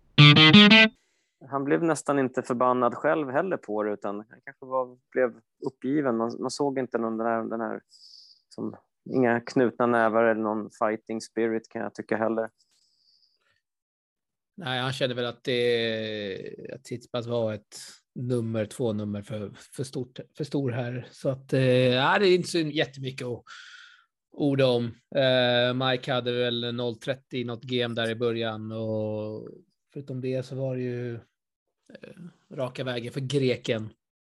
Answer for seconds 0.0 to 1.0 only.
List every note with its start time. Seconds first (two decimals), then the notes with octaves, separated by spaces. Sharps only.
0.19 D3
0.37 D#3
0.54 G#3
0.71 A3